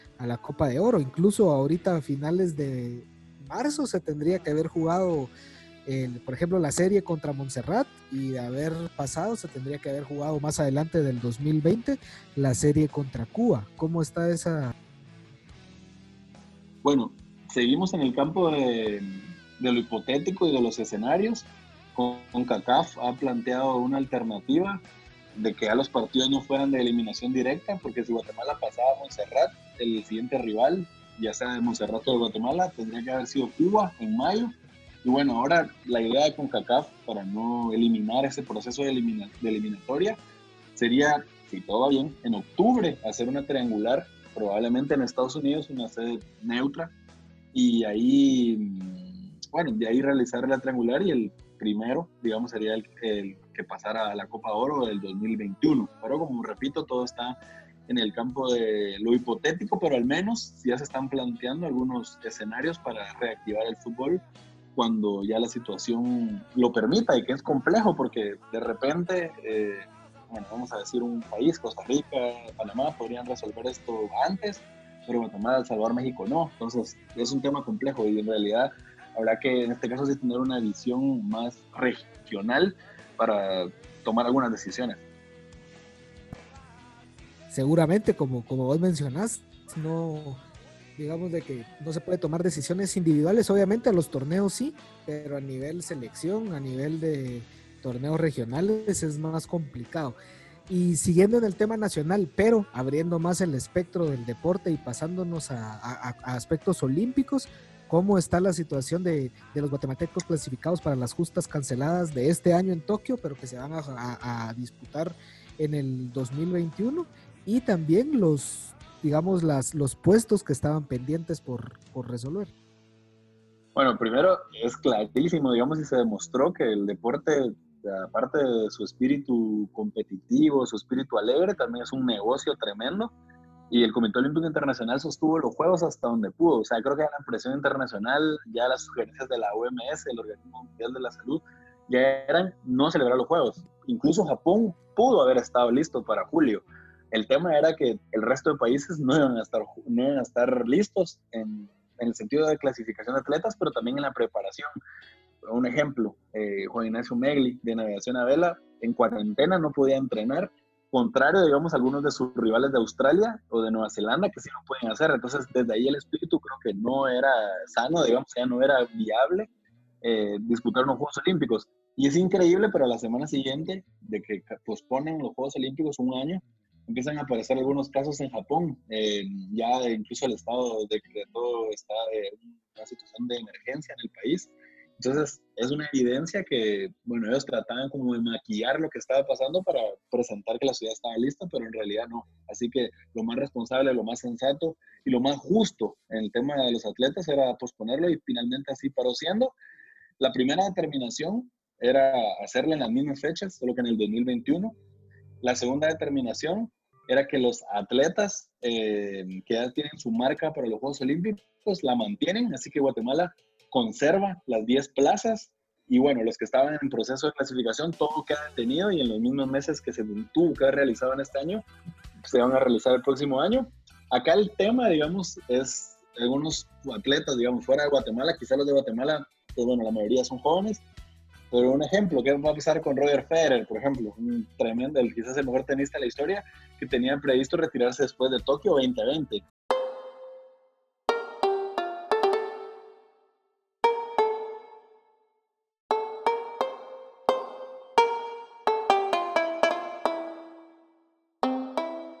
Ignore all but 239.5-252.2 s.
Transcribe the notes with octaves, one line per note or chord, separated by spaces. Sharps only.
C5
A#4
G4
F4
A4
G4
A4
A#4
A4
A4
A#4
C5
C5
A#4
A4
G4
F4
E4
E4
F4
E4
C4
E4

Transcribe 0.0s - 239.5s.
a la Copa de Oro. Incluso ahorita a finales de marzo se tendría que haber jugado, por ejemplo, la serie contra Montserrat y de haber pasado se tendría que haber jugado más adelante del 2020 la serie contra Cuba. ¿Cómo está esa? Bueno, seguimos en el campo de, lo hipotético y de los escenarios. Con, CACAF ha planteado una alternativa de que a los partidos no fueran de eliminación directa, porque si Guatemala pasaba a Montserrat, el siguiente rival, ya sea de Montserrat o de Guatemala, tendría que haber sido Cuba en mayo. Y bueno, ahora la idea de CONCACAF para no eliminar ese proceso de, de eliminatoria sería, si todo va bien, en octubre hacer una triangular, probablemente en Estados Unidos, una sede neutra, y ahí, mm, bueno, de ahí realizar la triangular y el primero, digamos, sería el, el que pasara a la Copa Oro del 2021. Pero como repito, todo está en el campo de lo hipotético, pero al menos ya se están planteando algunos escenarios para reactivar el fútbol cuando ya la situación lo permita y que es complejo porque de repente, eh, bueno, vamos a decir un país, Costa Rica, Panamá, podrían resolver esto antes, pero Guatemala, El Salvador, México no. Entonces es un tema complejo y en realidad habrá que en este caso sí tener una visión más regional para tomar algunas decisiones. Seguramente, como, como vos mencionás, no, digamos de que no se puede tomar decisiones individuales, obviamente a los torneos sí, pero a nivel selección, a nivel de torneos regionales es más complicado. Y siguiendo en el tema nacional, pero abriendo más el espectro del deporte y pasándonos a, aspectos olímpicos, cómo está la situación de, los guatemaltecos clasificados para las justas canceladas de este año en Tokio, pero que se van a, disputar en el 2021, y también los, digamos, las, los puestos que estaban pendientes por, por resolver. Bueno, primero es clarísimo, digamos, y se demostró que el deporte, aparte de su espíritu competitivo, su espíritu alegre, también es un negocio tremendo y el Comité Olímpico Internacional sostuvo los Juegos hasta donde pudo. O sea, creo que la presión internacional, ya las sugerencias de la OMS, el Organismo Mundial de la Salud, ya eran no celebrar los Juegos. Incluso Japón pudo haber estado listo para julio. El tema era que el resto de países no iban a estar, no iban a estar listos en, en el sentido de clasificación de atletas, pero también en la preparación. Un ejemplo, eh, Juan Ignacio Megli, de Navegación a Vela, en cuarentena no podía entrenar contrario, digamos, a algunos de sus rivales de Australia o de Nueva Zelanda que sí lo pueden hacer. Entonces, desde ahí el espíritu creo que no era sano, digamos, ya no era viable eh, disputar unos Juegos Olímpicos. Y es increíble, pero la semana siguiente de que posponen los Juegos Olímpicos un año, empiezan a aparecer algunos casos en Japón. Eh, ya incluso el Estado decretó está, en una situación de emergencia en el país. Entonces, es una evidencia que, bueno, ellos trataban como de maquillar lo que estaba pasando para presentar que la ciudad estaba lista, pero en realidad no. Así que lo más responsable, lo más sensato y lo más justo en el tema de los atletas era posponerlo y finalmente así paró siendo. La primera determinación era hacerla en las mismas fechas, solo que en el 2021. La segunda determinación era que los atletas eh, que ya tienen su marca para los Juegos Olímpicos la mantienen, así que Guatemala conserva las 10 plazas y bueno, los que estaban en proceso de clasificación, todo queda detenido y en los mismos meses que se tuvo que haber realizado en este año, se van a realizar el próximo año. Acá el tema, digamos, es algunos atletas, digamos, fuera de Guatemala, quizás los de Guatemala, pues bueno, la mayoría son jóvenes, pero un ejemplo, ¿qué va a pasar con Roger Federer, por ejemplo? Un tremendo, quizás el mejor tenista de la historia, que tenía previsto retirarse después de Tokio 2020.